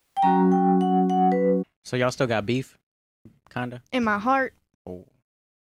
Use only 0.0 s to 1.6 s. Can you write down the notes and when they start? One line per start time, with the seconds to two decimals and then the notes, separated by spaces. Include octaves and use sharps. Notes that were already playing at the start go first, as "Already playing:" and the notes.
0.17 G5
0.22 F#3 C#4 F#4 A#5
0.52 G5
0.81 F#5
1.10 F#5
1.32 B4